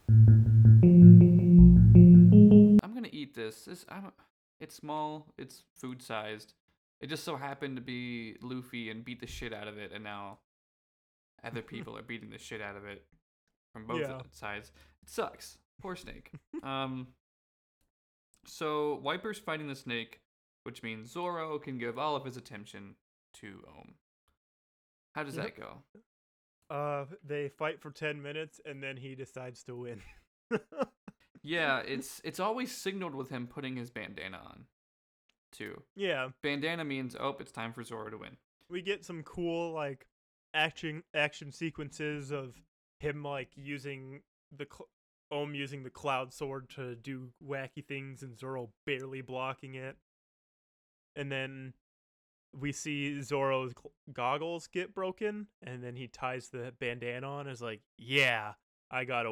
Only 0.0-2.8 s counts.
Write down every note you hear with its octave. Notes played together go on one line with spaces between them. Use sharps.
A2
A2
A2
A2
F3
A2
F3
F3
B1
A2
F3
A2
G#3
G#3